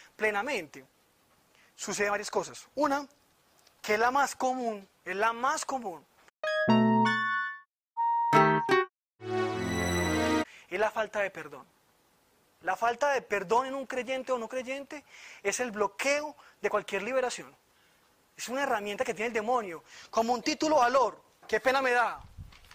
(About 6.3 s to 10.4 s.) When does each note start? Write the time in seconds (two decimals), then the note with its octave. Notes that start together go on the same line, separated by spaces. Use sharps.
6.43 D#5 G#6
6.67 B2 A3 A#5
7.05 C#6 F#6 A6
7.97 A#5
8.33 D#3 A3 G4
8.69 F#4 G4
9.19 A2 F#4
9.51 F2 B6
9.94 A#3 D#4